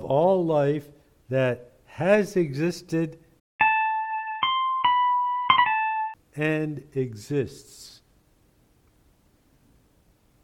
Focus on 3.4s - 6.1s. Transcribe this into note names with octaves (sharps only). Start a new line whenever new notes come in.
A5
C6
B5
C6
B5
A5